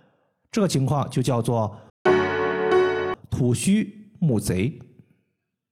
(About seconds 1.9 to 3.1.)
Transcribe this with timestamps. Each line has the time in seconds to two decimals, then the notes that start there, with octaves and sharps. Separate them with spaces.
2.05 F#2 D3 A3 F#4
2.71 F#4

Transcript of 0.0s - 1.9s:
这个情况就叫做